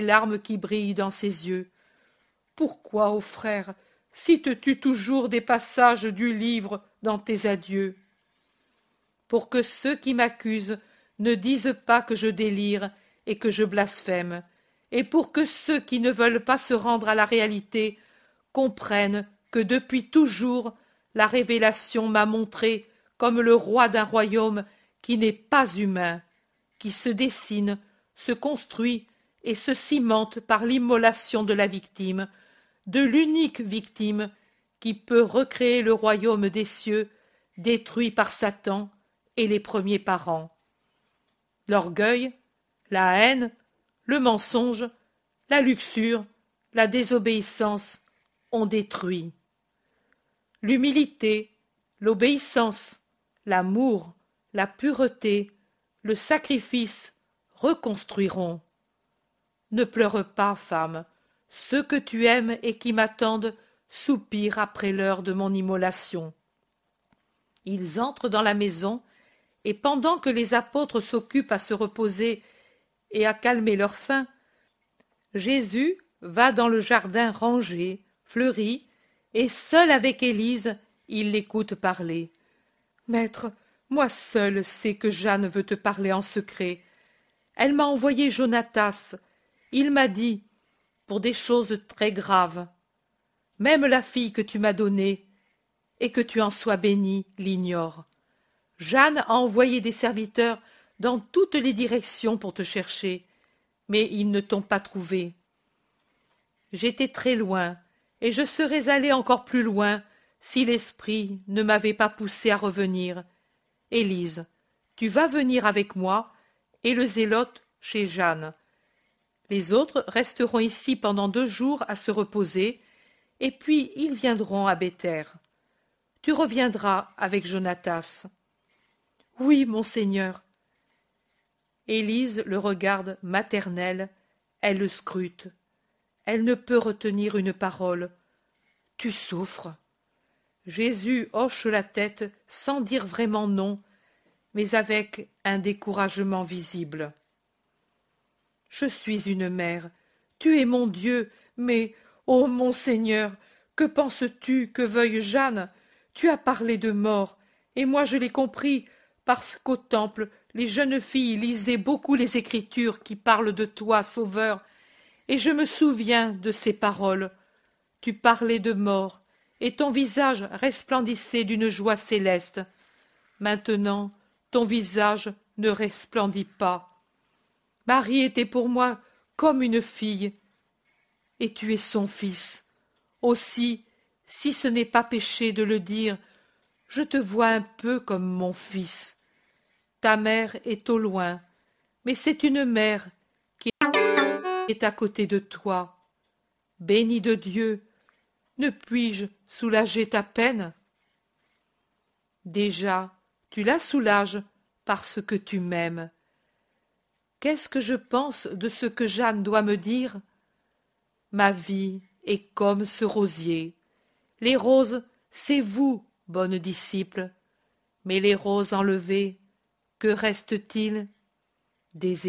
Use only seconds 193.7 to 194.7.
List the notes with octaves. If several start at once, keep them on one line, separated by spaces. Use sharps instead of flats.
C#4 D4
G3 D4 G#4 A4 D5 B5 C7
D6 F#6 G#6
C#4 A6
F#4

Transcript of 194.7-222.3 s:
est à côté de toi. Béni de Dieu, ne puis-je soulager ta peine? Déjà, tu la soulages parce que tu m'aimes. Qu'est-ce que je pense de ce que Jeanne doit me dire? Ma vie est comme ce rosier. Les roses, c'est vous, bonne disciple. Mais les roses enlevées, que reste-t-il Des